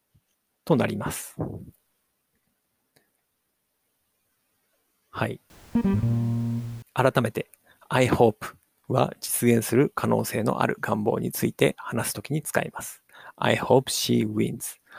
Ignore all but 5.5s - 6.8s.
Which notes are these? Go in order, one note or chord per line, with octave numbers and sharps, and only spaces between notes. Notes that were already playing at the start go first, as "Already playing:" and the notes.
A#3
G3
G#2
A#2